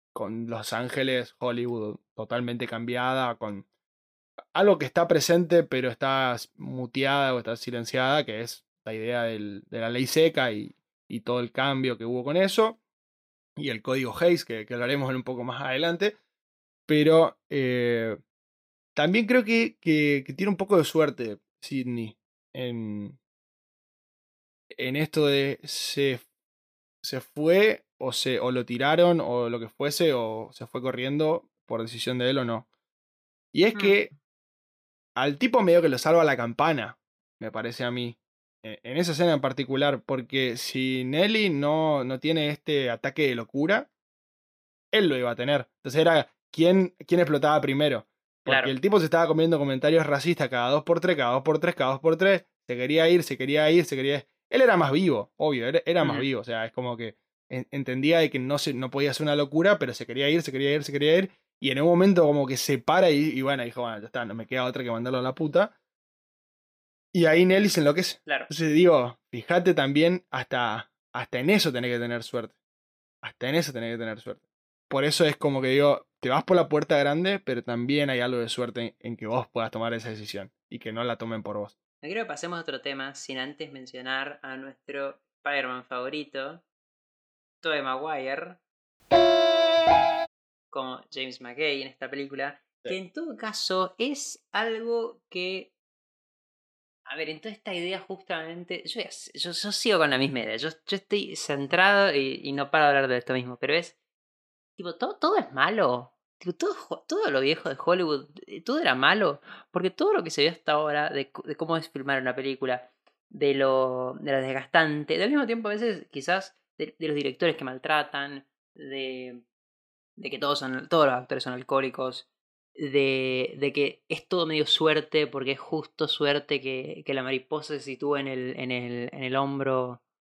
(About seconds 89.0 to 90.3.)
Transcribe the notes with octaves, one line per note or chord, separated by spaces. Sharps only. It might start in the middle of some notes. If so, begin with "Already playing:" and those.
E4 F4 C#5
F5 G5 G#5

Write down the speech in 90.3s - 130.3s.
como James McKay en esta película, que en todo caso es algo que A ver, entonces esta idea justamente. Yo, yo, yo sigo con la misma idea. Yo, yo estoy centrado y, y, no paro de hablar de esto mismo. Pero es. Tipo, todo, todo es malo. Tipo, todo, todo lo viejo de Hollywood, eh, todo era malo. Porque todo lo que se vio hasta ahora, de, de cómo es filmar una película, de lo, de lo desgastante, al mismo tiempo a veces quizás de, de los directores que maltratan, de, que todos, son, todos los actores son alcohólicos, de, de, que es todo medio suerte, porque es justo suerte que, que la mariposa se sitúe en el, en el, en el hombro